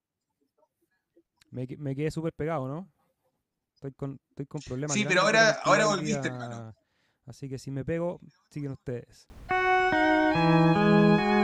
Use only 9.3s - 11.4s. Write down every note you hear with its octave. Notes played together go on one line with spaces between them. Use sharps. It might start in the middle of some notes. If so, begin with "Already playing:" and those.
F#4 F#5
D#4
E3 G#5
G#3
F#4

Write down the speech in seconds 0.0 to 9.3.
Me, quedé súper pegado, ¿no? Estoy con, estoy con problemas. Sí, pero ahora, ahora volviste, hermano. Así que si me pego, siguen ustedes.